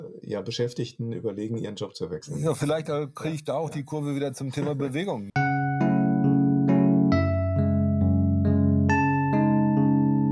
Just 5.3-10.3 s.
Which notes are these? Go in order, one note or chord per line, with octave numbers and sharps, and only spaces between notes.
C#3 F#5
F#3 A3 C#4 E4
C#3
F#3 A3 C#4 E4
F#2 E5
C#3 G#3
F#2
C#3 G#3
C#3 A5
G#3 D#4
C#3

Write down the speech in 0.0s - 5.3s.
ja, Beschäftigten überlegen, ihren Job zu wechseln. Ja, vielleicht äh, kriege ich da auch ja. die Kurve wieder zum Thema Bewegung.